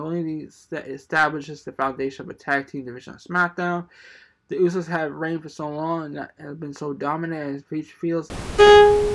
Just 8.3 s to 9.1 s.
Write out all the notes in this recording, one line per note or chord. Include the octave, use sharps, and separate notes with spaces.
G#4